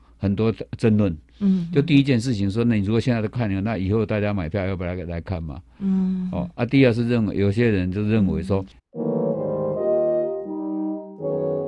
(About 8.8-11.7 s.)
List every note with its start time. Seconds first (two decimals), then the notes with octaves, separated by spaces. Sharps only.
8.96 D#3 E3 F#3 A3 A#3 C#5
9.34 D2 G#2 D#3 G3 C5
9.75 D#2 F4 G4 A#4 D#5
10.44 G3 D#4
11.20 F#2 D#3 F#3 B3 G#4 C#5